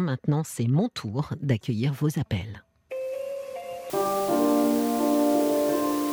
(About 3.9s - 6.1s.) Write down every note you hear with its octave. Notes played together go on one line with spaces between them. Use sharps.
G3 G4
A#3 D4 F4
A#3
D4 F4
A3 F4
D5
D4 F4 C5